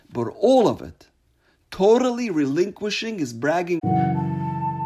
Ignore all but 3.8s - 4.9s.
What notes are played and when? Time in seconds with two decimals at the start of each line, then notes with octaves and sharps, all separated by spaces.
3.83 F#2 C#3 E3 F#5
4.15 A5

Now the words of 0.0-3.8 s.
but all of it. Totally relinquishing his bragging